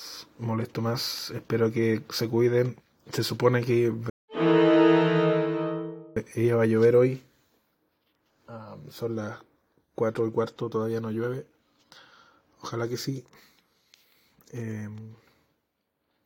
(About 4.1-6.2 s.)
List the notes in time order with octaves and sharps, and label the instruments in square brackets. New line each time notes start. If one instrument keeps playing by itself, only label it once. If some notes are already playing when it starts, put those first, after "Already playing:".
[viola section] D#3 E3 A4 D#5